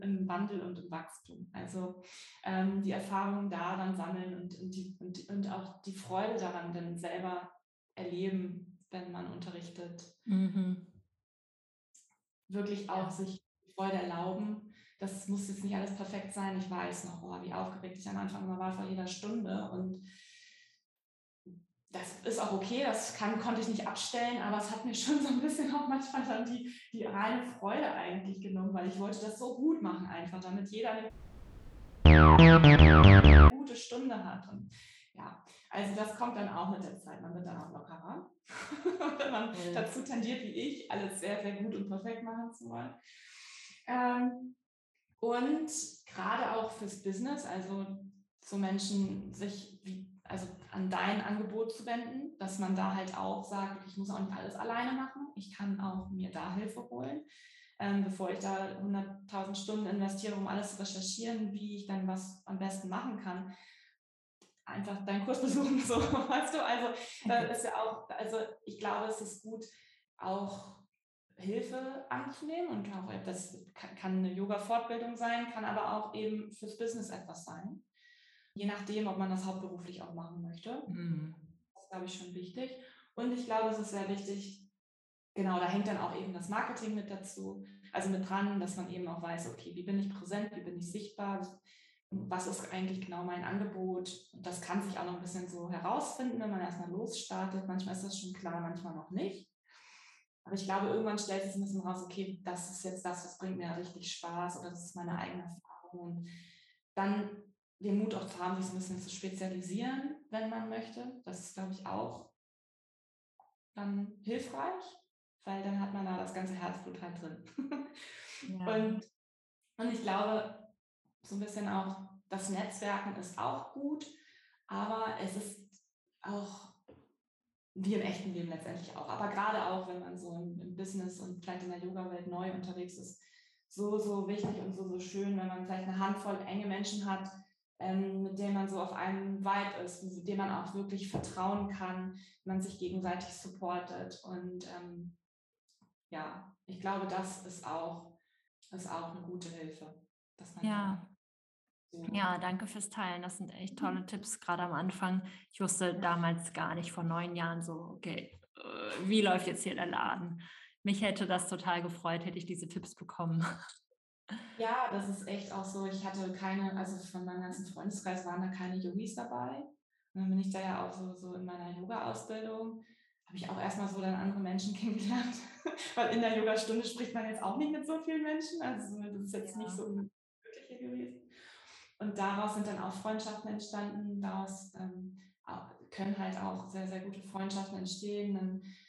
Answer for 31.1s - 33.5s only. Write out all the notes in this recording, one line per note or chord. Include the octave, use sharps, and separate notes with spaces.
D#2
E3
D3
D#2
G2
D2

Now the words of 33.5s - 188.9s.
gute Stunde hat. Und ja, also das kommt dann auch mit der Zeit. Man wird dann auch lockerer, wenn man ja. dazu tendiert, wie ich, alles sehr, sehr gut und perfekt machen zu wollen. Ähm, und gerade auch fürs Business, also so Menschen sich wie, also an dein Angebot zu wenden, dass man da halt auch sagt, ich muss auch nicht alles alleine machen, ich kann auch mir da Hilfe holen, ähm, bevor ich da 100.000 Stunden investiere, um alles zu recherchieren, wie ich dann was am besten machen kann. Einfach deinen Kurs besuchen, so, weißt du, also äh, ist ja auch, also ich glaube, es ist gut, auch Hilfe anzunehmen und auch das kann eine Yoga-Fortbildung sein, kann aber auch eben fürs Business etwas sein. Je nachdem, ob man das hauptberuflich auch machen möchte. Mhm. Das ist, glaube ich, schon wichtig. Und ich glaube, es ist sehr wichtig, genau, da hängt dann auch eben das Marketing mit dazu, also mit dran, dass man eben auch weiß, okay, wie bin ich präsent, wie bin ich sichtbar, was ist eigentlich genau mein Angebot. Und das kann sich auch noch ein bisschen so herausfinden, wenn man erstmal losstartet. Manchmal ist das schon klar, manchmal noch nicht. Aber ich glaube, irgendwann stellt sich ein bisschen raus, okay, das ist jetzt das, was bringt mir richtig Spaß oder das ist meine eigene Erfahrung. Und dann den Mut auch zu haben, sich ein bisschen zu spezialisieren, wenn man möchte. Das ist, glaube ich, auch dann hilfreich, weil dann hat man da das ganze Herzblut halt drin. Ja. Und, und ich glaube, so ein bisschen auch das Netzwerken ist auch gut, aber es ist auch wie im echten Leben letztendlich auch. Aber gerade auch, wenn man so im, Business und vielleicht in der Yoga-Welt neu unterwegs ist, so, so wichtig und so, so schön, wenn man vielleicht eine Handvoll enge Menschen hat, ähm, mit denen man so auf einem Vibe ist, mit denen man auch wirklich vertrauen kann, man sich gegenseitig supportet. Und ähm, ja, ich glaube, das ist auch, ist auch eine gute Hilfe. ja, ja, danke fürs Teilen. Das sind echt tolle mhm. Tipps, gerade am Anfang. Ich wusste damals gar nicht, vor neun Jahren so, okay, äh, wie läuft jetzt hier der Laden? Mich hätte das total gefreut, hätte ich diese Tipps bekommen. Ja, das ist echt auch so. Ich hatte keine, also von meinem ganzen Freundeskreis waren da keine Yogis dabei. Und dann bin ich da ja auch so, so in meiner Yoga-Ausbildung, habe ich auch erstmal so dann andere Menschen kennengelernt. Weil in der Yoga-Stunde spricht man jetzt auch nicht mit so vielen Menschen. Also das ist jetzt ja. nicht so wirklich gewesen. Und daraus sind dann auch Freundschaften entstanden. Daraus ähm, können halt auch sehr, sehr gute Freundschaften entstehen. Dann